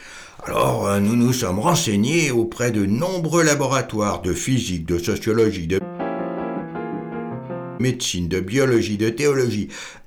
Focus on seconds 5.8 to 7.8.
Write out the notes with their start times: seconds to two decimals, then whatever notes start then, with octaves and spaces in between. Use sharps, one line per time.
5.81 F3
5.99 A#3 C#4 E4 G4
6.18 F3
6.37 A#3 C#4 E4 G4
6.56 E3
6.75 A#3 F4 G#4
6.93 E3
7.12 A#3 F4 G#4
7.31 C3
7.50 F3 C4